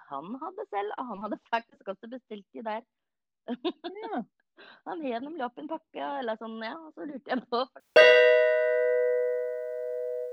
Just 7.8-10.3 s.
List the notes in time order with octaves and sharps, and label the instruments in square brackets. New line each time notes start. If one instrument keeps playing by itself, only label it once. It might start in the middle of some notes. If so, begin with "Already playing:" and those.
[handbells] B4 D#5 G6 A#6 B6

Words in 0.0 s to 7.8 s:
han hadde selv, og han hadde faktisk også bestilt de der. Ja. Han hev nemlig opp en pakke, eller sånn, ja, og så lurte jeg på, for